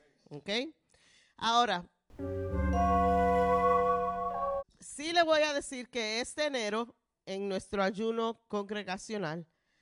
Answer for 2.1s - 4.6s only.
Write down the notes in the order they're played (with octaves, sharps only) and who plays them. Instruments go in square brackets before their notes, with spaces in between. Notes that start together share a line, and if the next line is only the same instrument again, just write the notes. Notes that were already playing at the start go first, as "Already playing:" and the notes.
[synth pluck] F#2 C#4 [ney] G4
[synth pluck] D2 F#3 [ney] D4 [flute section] C5
[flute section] B4 [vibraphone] F5 [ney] C#6
[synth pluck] C#5 G5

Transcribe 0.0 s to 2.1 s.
¿Ok? Ahora,